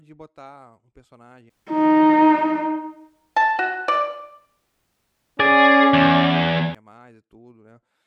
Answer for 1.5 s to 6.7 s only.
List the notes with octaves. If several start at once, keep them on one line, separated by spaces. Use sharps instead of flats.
D#4
A5
F#4
D5
C#4 G#4 D5
E2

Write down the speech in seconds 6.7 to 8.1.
a mais e tudo, né?